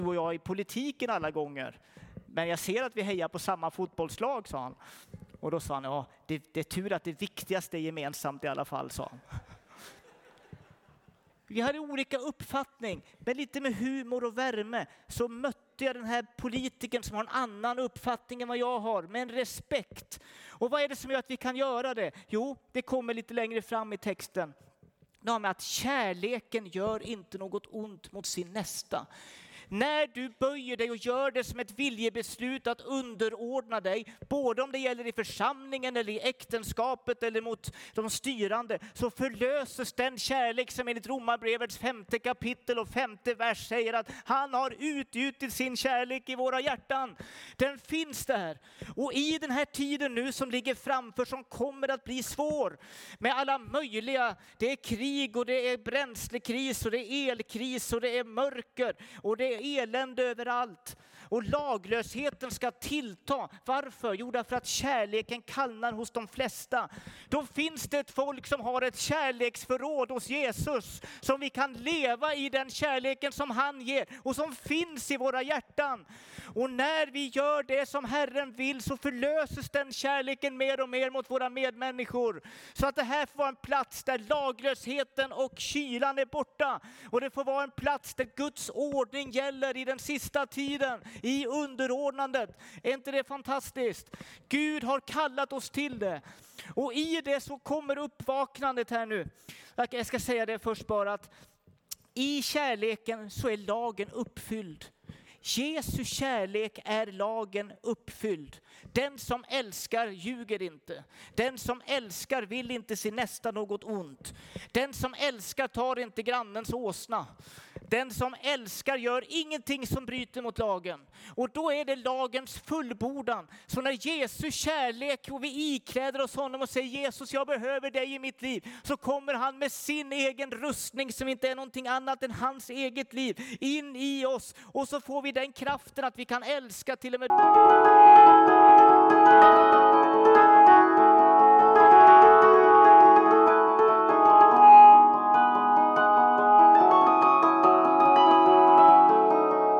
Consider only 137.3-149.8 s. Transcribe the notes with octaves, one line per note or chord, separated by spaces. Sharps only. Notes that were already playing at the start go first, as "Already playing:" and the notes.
Already playing: F#3 C#4 B4
E4 G#4
A4
F#3 B4
C#4 G#4
F#3
A4
E4
F#3 G#4
C#4
A4
F#3
E4 G#4
A3 B4
D#5
C#4 E5
A3 D#5
E4
A4
A3
A4
C#4 G#4
A3
F#4
E4
A3
C#4
A3
A3 A4
E4 G#4
F#4
E4
F#4
A3 A4
A3 F#4
G#4
E4
E4 G#4
A3 F#4
G#4
A3 A4
E4 B4
E4
A4
A3
D#4 G#4
G#3 A4
G#4
B3
G#4
G#3
D#4
G#3
B3 B4
G#3
D#4
G#3 F#5
B3
G#3
E4
A5
F#3
C#6
C#4
D#6
F#3 D#6
E4 D#6
F#3 D#6
C#4
D#6
F#3
B5
E4 D#6
F#3
C#4
E5
F#3
A3
D#4
D#4